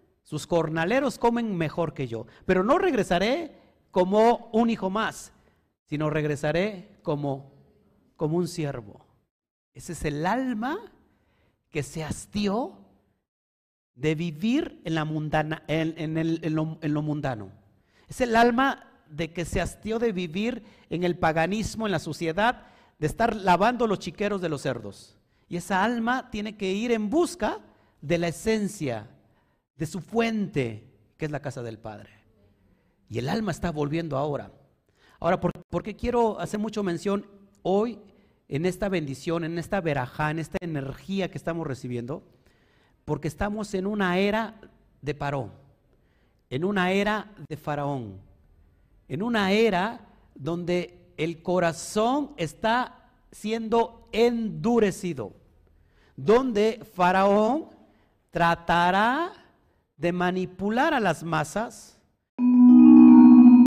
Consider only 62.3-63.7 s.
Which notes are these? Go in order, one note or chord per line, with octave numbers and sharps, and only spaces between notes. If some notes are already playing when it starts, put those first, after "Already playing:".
B3
B3
D#4
B3
C#4
B3
A#3
A#3
B3
A#3
B3